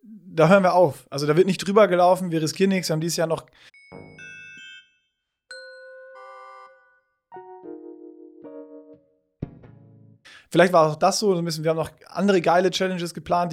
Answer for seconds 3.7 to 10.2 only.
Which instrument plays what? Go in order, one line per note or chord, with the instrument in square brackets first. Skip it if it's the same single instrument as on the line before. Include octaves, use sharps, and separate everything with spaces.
[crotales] C#7
[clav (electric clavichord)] G#1 F#2
[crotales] F#6 G6 E7
G7
[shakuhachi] C5 [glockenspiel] F#6
[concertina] G4 B5 C6
[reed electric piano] F#4 F#5 A#5
D#4 F4 G#4 A#4
D4 A#4 C#5 D#5
[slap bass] C3 E3 A#3 C#4
A2 C#3 E3 G#3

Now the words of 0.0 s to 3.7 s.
da hören wir auf. Also da wird nicht drüber gelaufen, wir riskieren nichts. Wir haben dieses Jahr noch,